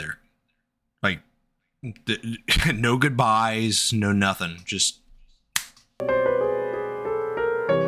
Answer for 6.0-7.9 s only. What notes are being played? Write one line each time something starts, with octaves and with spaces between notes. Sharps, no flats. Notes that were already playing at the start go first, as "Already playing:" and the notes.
Already playing: B2 G3 C4 C#5 D5
C5
B4
G#4
G#4
A4
A#4
C3 E3 G3 C#5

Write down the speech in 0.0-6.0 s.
there, like th- no goodbyes, no nothing, just